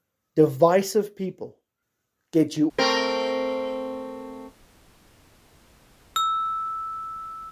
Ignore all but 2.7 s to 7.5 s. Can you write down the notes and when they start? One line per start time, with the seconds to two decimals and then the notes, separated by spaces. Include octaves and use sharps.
2.78 A3 C4 A#4
6.16 E6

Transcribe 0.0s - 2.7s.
divisive people get you